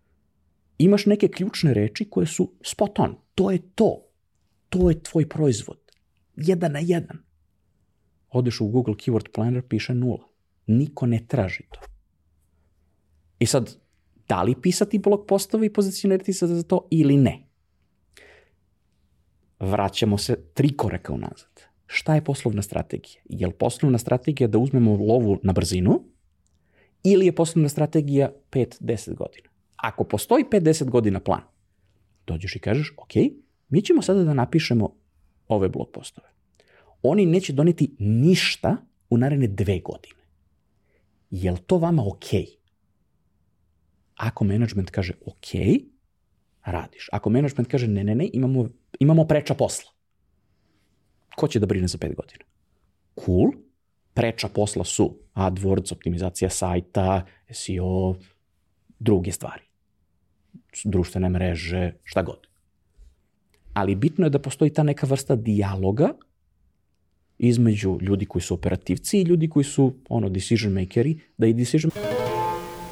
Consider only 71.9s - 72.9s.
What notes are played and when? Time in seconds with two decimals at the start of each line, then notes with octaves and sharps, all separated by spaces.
71.96 G#3
72.03 D#4
72.11 B3
72.19 A4
72.26 F3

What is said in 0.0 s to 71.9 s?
imaš neke ključne reči koje su spot on. To je to. To je tvoj proizvod. Jedan na jedan. Odeš u Google Keyword Planner, piše nula. Niko ne traži to. I sad, da li pisati blog postove i pozicionirati se za to ili ne? vraćamo se tri koraka unazad. Šta je poslovna strategija? Je li poslovna strategija da uzmemo lovu na brzinu ili je poslovna strategija 5-10 godina? Ako postoji 5-10 godina plan, dođeš i kažeš, ok, mi ćemo sada da napišemo ove blog postove. Oni neće doneti ništa u naredne dve godine. Je li to vama ok? Ako management kaže ok, radiš. Ako management kaže ne, ne, ne, imamo imamo preča posla. Ko će da brine za pet godina? Cool. Preča posla su AdWords, optimizacija sajta, SEO, druge stvari. Društvene mreže, šta god. Ali bitno je da postoji ta neka vrsta dijaloga između ljudi koji su operativci i ljudi koji su ono decision makeri, da i decision